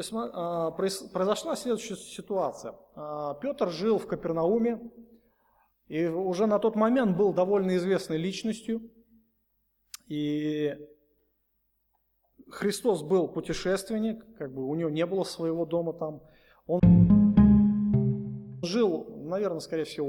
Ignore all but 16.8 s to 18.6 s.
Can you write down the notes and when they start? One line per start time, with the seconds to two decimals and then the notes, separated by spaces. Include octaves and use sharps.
16.83 A1 G#2 F3
17.10 G#3
17.37 D2 C3 G#3
17.93 C3